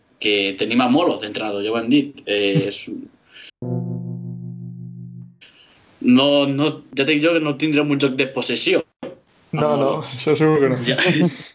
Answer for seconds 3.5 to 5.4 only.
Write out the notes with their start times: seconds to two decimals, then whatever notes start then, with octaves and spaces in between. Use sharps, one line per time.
3.62 B2 F3